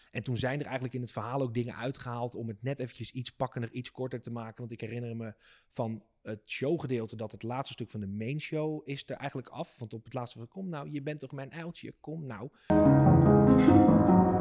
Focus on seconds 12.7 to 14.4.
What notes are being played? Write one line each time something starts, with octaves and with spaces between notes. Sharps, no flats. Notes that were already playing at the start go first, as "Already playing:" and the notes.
Already playing: E2 G#3 D#4
C#3
E2
G#3
C4
G#2
A1
F#3